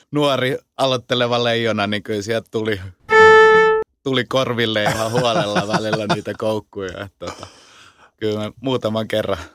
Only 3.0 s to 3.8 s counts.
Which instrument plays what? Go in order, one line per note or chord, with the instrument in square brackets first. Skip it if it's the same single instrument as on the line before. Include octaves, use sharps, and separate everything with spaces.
[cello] A4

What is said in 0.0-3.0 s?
nuori aloitteleva leijona, niin kyllä sieltä tuli,